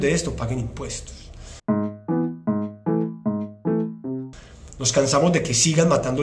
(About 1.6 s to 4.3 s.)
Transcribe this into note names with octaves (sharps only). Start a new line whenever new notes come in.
G#2
E3 B3
G#2
E3 A3
G#2
E3 A3
C3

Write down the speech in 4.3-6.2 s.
Nos cansamos de que sigan matando